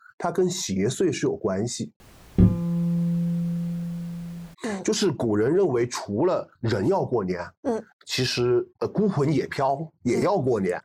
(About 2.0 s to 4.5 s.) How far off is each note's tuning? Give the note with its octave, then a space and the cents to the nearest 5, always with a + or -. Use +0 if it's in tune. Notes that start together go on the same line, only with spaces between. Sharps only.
F3 -40